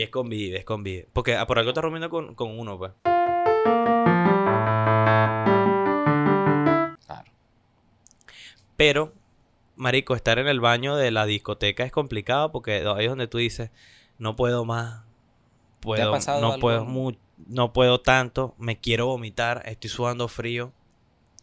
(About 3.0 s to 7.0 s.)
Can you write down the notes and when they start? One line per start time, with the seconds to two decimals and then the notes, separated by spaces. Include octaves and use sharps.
3.05 F4
3.26 F4
3.46 A4
3.65 A#3
3.86 A#3
4.06 F3
4.25 G3
4.46 A2
4.66 A2
4.86 A2
5.06 A2
5.26 A2
5.46 G3
5.66 G3
5.86 D4
6.06 D3
6.26 G3
6.46 D3
6.66 E4